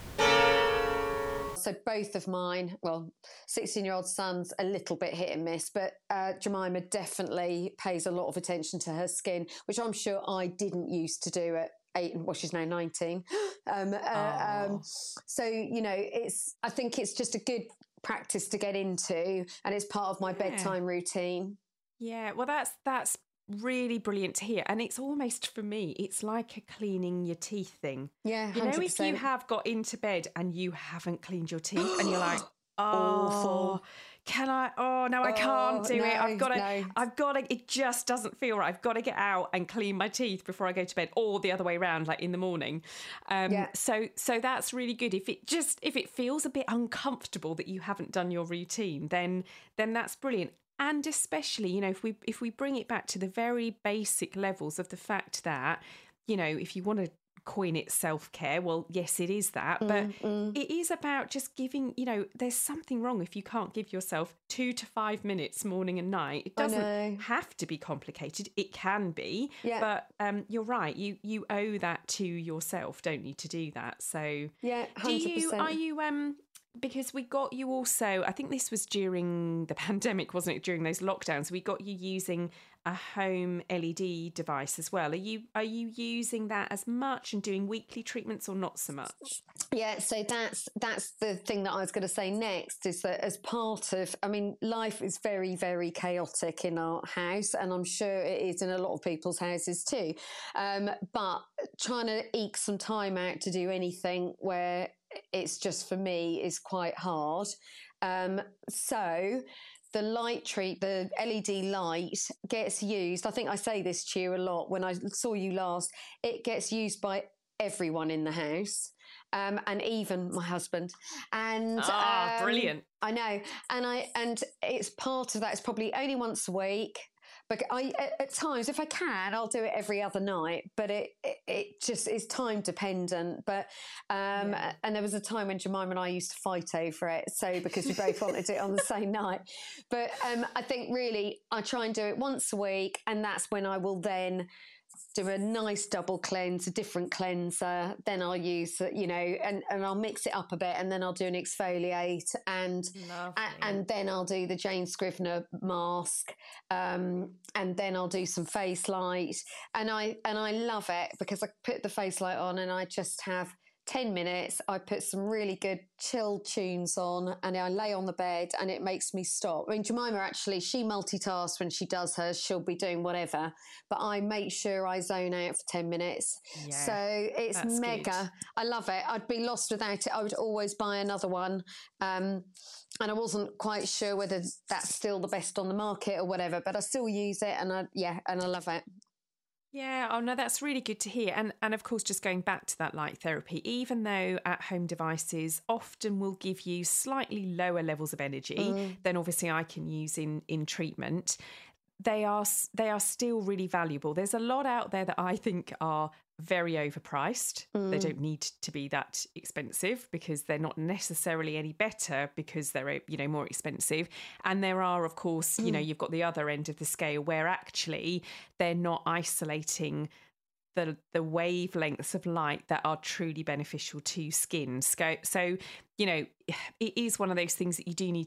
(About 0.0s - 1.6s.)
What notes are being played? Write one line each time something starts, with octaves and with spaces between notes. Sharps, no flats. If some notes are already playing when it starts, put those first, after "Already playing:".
C#3 A#3 A4